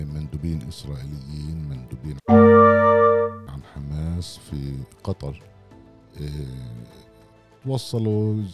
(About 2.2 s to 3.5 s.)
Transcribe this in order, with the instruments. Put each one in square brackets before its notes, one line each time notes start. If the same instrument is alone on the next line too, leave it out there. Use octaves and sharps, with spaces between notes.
[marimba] G2 A3 F#5 [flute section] A#4 D5 D6